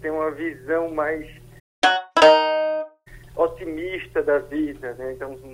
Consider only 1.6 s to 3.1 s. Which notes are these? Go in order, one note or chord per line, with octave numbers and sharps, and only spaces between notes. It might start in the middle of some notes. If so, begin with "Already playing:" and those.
F#3 F#4
E4
D#3 D#4